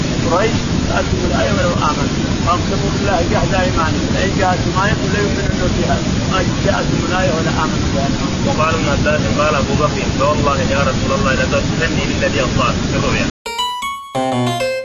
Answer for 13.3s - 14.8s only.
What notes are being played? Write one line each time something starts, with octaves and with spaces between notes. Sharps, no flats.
A#4
B5
C#6
C3
B2
F4
C5